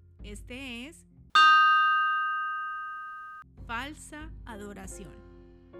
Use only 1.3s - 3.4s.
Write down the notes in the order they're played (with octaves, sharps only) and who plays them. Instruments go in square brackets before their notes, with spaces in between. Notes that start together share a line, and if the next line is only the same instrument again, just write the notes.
[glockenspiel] D#6 G6 F7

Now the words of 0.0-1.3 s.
Este es